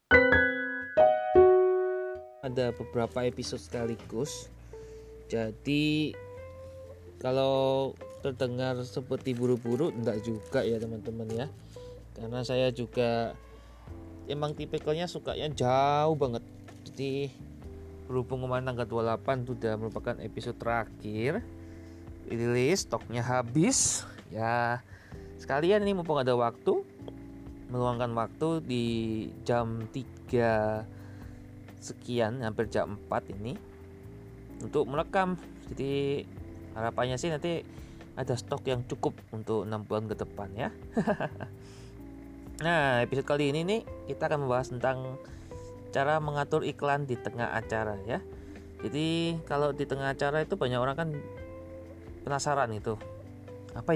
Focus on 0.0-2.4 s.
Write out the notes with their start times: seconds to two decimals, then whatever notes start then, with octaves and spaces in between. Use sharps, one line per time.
0.11 C4 B4 F#6 B6
0.32 G#6
0.97 D#5 F#5
1.35 F#4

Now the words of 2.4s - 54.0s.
ada beberapa episode sekaligus. Jadi kalau terdengar seperti buru-buru enggak juga ya teman-teman ya. Karena saya juga emang tipikalnya sukanya jauh banget. Jadi berhubung kemarin tanggal 28 sudah merupakan episode terakhir rilis stoknya habis. Ya sekalian ini mumpung ada waktu meluangkan waktu di jam 3 sekian hampir jam 4 ini untuk merekam. Jadi harapannya sih nanti ada stok yang cukup untuk 6 bulan ke depan ya. Nah episode kali ini nih kita akan membahas tentang cara mengatur iklan di tengah acara ya. Jadi kalau di tengah acara itu banyak orang kan penasaran itu. Apa